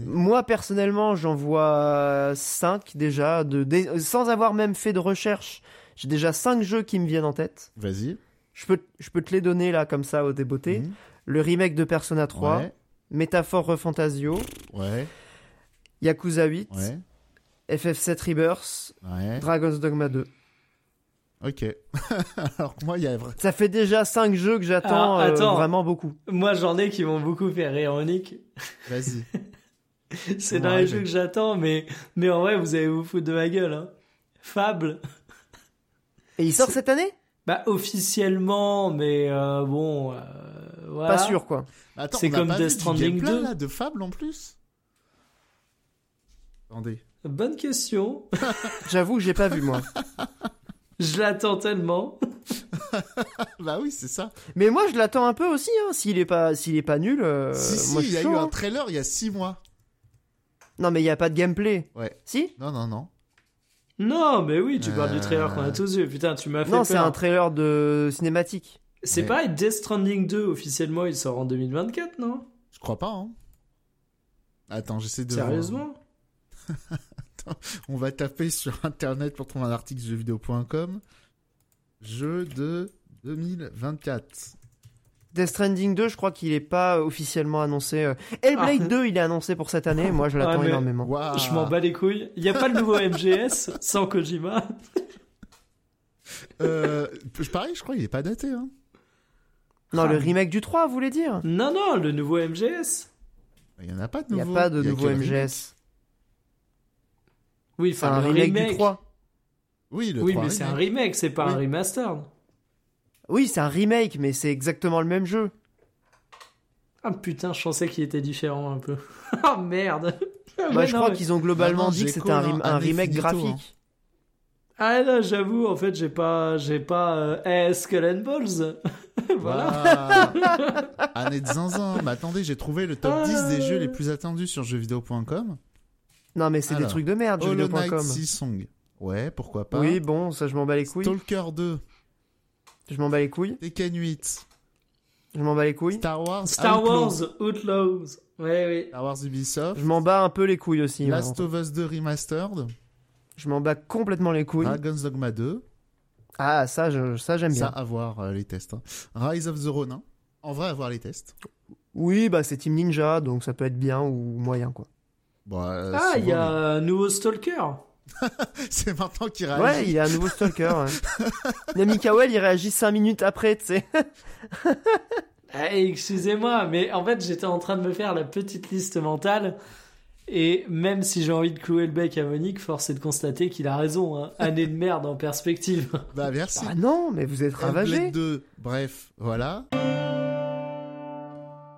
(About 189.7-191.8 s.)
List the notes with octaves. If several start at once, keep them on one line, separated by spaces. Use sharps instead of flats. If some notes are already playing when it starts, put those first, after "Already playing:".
D3 C4 D4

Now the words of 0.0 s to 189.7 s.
Moi personnellement, j'en vois 5 déjà, de, sans avoir même fait de recherche. J'ai déjà 5 jeux qui me viennent en tête. Vas-y. Je peux, je peux te les donner là comme ça au débeauté. Mhm. Le remake de Persona 3, Ouais, Métaphore Refantasio, ouais, Yakuza 8, ouais, FF7 Rebirth, ouais. Dragon's Dogma 2. Ok. Alors moi, il y a vrai. Ça fait déjà 5 jeux que j'attends Ah, euh, vraiment beaucoup. Moi, j'en ai qui m'ont beaucoup fait rire. Vas-y. C'est dans les jeux que j'attends, mais, mais en vrai, vous allez vous foutre de ma gueule, hein. Fable. Et il sort cette année? Bah, officiellement, mais euh, bon, euh, voilà. Pas sûr quoi. Attends, C'est comme Death Stranding gameplay, 2. là, de Fable en plus? Attendez. Bonne question. J'avoue que j'ai pas vu moi. Je l'attends tellement. bah oui, c'est ça. Mais moi je l'attends un peu aussi. Hein. S'il est pas, s'il est pas nul, euh, si, si, moi il y a chaud, eu hein. un trailer il y a six mois. Non mais il y a pas de gameplay. Ouais. Si? Non, non, non. Non, mais oui, tu parles Euh. du trailer qu'on a tous vu. Putain, tu m'as fait Non, peur. c'est un trailer de cinématique. C'est Ouais. pareil, Death Stranding 2, officiellement, il sort en 2024, non? Je crois pas, hein. Attends, j'essaie de. Sérieusement? On va taper sur internet pour trouver un article jeuxvideo.com. Jeu de 2024. Death Stranding 2, je crois qu'il est pas officiellement annoncé. euh. Hellblade Ah. 2, il est annoncé pour cette année. Moi, je l'attends mais- énormément. Je m'en bats les couilles. Il y a pas le nouveau MGS sans Kojima. Euh, pareil, je crois qu'il est pas daté, hein. Non, le Ah. remake du 3, vous voulez dire? Non, non, le nouveau MGS. Il y en a pas de Il y a nouveau. pas de nouveau que le remake. MGS. Oui, enfin, un le remake, du 3. Oui, le Oui, 3 mais c'est un remake. remake, c'est pas Oui. un remastered. Oui, c'est un remake, mais c'est exactement le même jeu. Ah putain, je pensais qu'il était différent un peu. Ah merde. Bah, je non, crois mais- qu'ils ont globalement Non, non, dit que c'était un, hein, année remake graphique. Ah là, j'avoue, en fait, j'ai pas, j'ai pas, euh, eh, Skull and Balls. voilà. Waouh. Année de zinzin. Mais attendez, j'ai trouvé le top 10 des jeux les plus attendus sur jeuxvideo.com. Non, mais c'est des trucs de merde, jeuxvideo.com. Song. Ouais, pourquoi pas. Oui, bon, ça, je m'en bats les couilles. Stalker 2. Je m'en bats les couilles. Tekken 8. Je m'en bats les couilles. Star Wars. Star Wars Outlaws. Ouais, oui. Star Wars Ubisoft. Je m'en bats un peu les couilles aussi. Last of Us 2 Remastered. Je m'en bats complètement les couilles. Dragon's Dogma 2. Ah, ça, je- ça j'aime Ça, bien. à voir euh, les tests. hein. Rise of the Ronin. En vrai, à voir les tests. Oui, bah c'est Team Ninja, donc ça peut être bien ou moyen, quoi. Bon, euh, Ah, il y a un nouveau Stalker. mais- C'est maintenant qu'il Ouais, réagit. il y a un nouveau Stalker. ouais. Nami Kawel, il réagit 5 minutes après, tu sais. Eh, excusez-moi, mais en fait, j'étais en train de me faire la petite liste mentale. Et même si j'ai envie de clouer le bec à Monique, force est de constater qu'il a raison. Hein. Année de merde en perspective. Bah, merci. Bah non, mais vous êtes ravagé. 2. Bref, voilà.